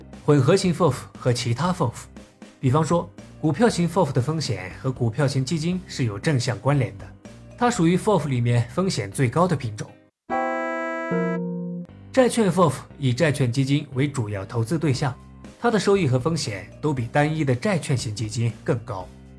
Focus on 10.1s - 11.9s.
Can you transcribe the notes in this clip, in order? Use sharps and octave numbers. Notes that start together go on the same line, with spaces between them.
B3 E4 F#4 B4 C5 G5
F3 A#4